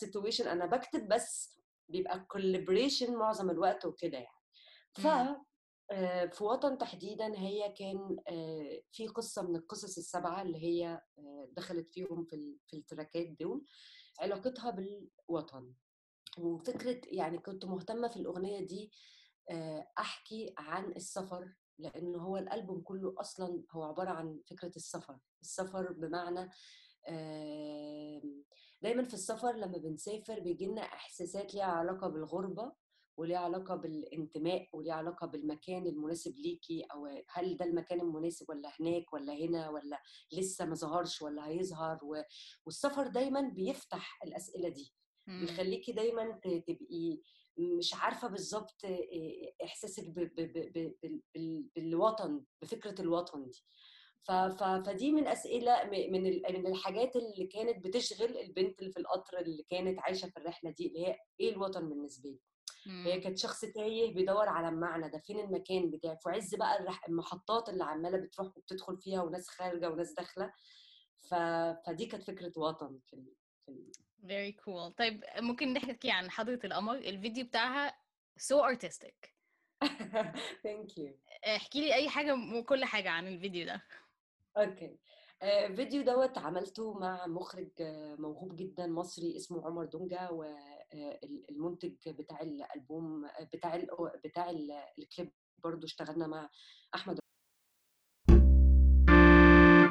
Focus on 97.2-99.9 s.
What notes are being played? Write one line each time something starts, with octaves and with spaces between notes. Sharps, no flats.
C2
F3 D4